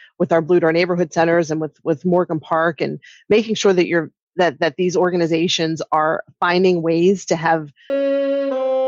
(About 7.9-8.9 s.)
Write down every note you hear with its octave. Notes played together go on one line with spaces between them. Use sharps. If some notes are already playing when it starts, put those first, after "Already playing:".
Already playing: C#4
C4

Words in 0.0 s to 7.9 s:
with our Blue Door neighborhood centers and with with Morgan Park and making sure that you're that that these organizations are finding ways to have